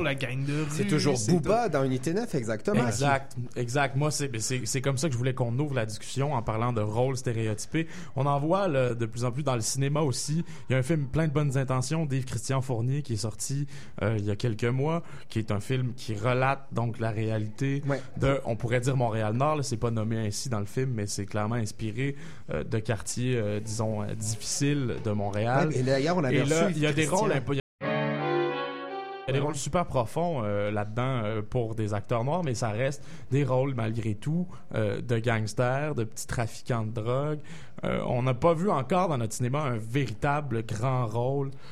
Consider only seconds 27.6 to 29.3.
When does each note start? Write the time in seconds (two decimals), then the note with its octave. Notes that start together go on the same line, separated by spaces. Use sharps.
27.81 D3 A3 C#5 D#5 G5
28.17 F4 G4 B4
28.52 C#4 F#4
28.89 G4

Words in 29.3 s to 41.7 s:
a des rôles super profonds là-dedans pour des acteurs noirs, mais ça reste des rôles malgré tout de gangsters, de petits trafiquants de drogue. On n'a pas vu encore dans notre cinéma un véritable grand rôle